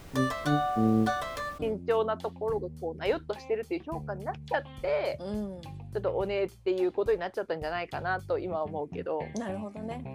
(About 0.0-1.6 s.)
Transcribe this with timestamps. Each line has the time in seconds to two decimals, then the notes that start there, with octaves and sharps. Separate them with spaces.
0.14 C3 D5
0.30 C5 E5
0.45 D3 D5 F#5
0.76 A2
1.06 D5 F#5
1.21 C5 E5
1.37 D5